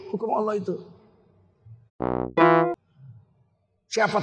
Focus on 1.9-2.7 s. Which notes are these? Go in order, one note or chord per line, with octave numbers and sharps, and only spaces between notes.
B1
E3 F4 B4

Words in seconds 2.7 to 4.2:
Siapa